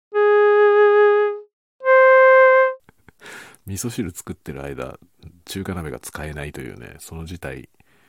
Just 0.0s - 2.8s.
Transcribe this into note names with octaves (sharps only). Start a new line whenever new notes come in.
G#4
C5